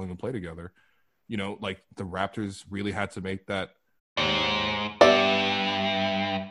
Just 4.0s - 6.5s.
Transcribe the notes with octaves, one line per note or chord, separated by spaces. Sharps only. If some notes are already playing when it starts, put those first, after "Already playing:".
D#2 G#2 D5
G2 B3 G4 D5 E5 F#5